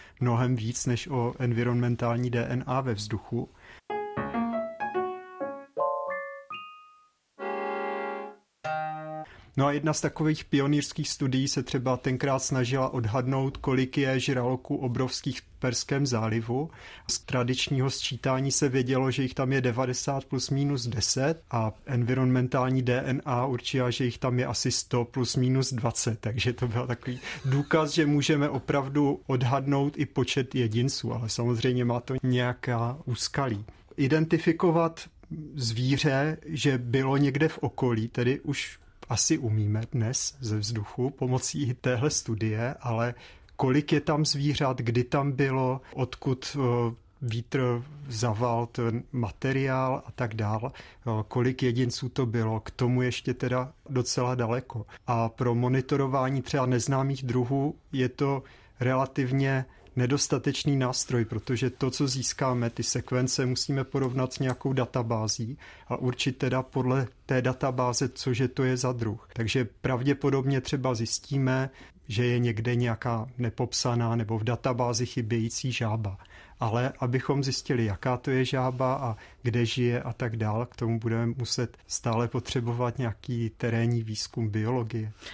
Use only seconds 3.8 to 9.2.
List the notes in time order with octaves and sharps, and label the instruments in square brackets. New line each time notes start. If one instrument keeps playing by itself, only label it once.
[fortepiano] G#4
C#2
A#3
E5
G#5
F#4
C#4
[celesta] A#4 C#5 D5 F5 A5 C6
C#5 C#6 D6 A6 C7
D#6 D#7 F7
[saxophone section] G#3 A#3 C#4 F4 G4
[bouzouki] D#3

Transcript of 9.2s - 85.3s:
No a jedna z takových pionýrských studií se třeba tenkrát snažila odhadnout, kolik je žraloků obrovských v Perském zálivu. Z tradičního sčítání se vědělo, že jich tam je 90 plus minus 10 a environmentální DNA určila, že jich tam je asi 100 plus minus 20, takže to byl takový důkaz, že můžeme opravdu odhadnout i počet jedinců, ale samozřejmě má to nějaká úskalí. Identifikovat zvíře, že bylo někde v okolí, tedy už asi umíme dnes ze vzduchu pomocí téhle studie, ale kolik je tam zvířat, kdy tam bylo, odkud eh, vítr zaval ten materiál a tak dál, eh, kolik jedinců to bylo, k tomu ještě teda docela daleko. A pro monitorování třeba neznámých druhů je to relativně nedostatečný nástroj, protože to, co získáme, ty sekvence musíme porovnat s nějakou databází a určit teda podle té databáze, cože to je za druh. Takže pravděpodobně třeba zjistíme, že je někde nějaká nepopsaná nebo v databázi chybějící žába ale abychom zjistili, jaká to je žába a kde žije a tak dál, k tomu budeme muset stále potřebovat nějaký terénní výzkum biologie.